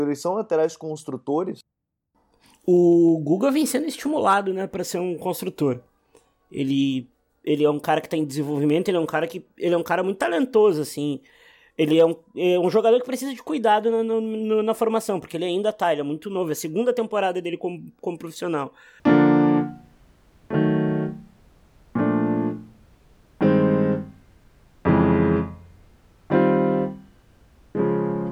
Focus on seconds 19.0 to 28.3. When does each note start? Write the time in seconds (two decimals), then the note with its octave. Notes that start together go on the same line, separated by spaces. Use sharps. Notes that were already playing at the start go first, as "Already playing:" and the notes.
19.05 D3 F3 A#3 D4
20.50 D#3 F#3 A3
21.95 A#2 F3 A3 D4
23.41 G2 D#3 G#3 C4
24.85 F2 C#3 E3 G#3
26.30 D#3 G3 C4 F4
27.75 C#3 F3 G#3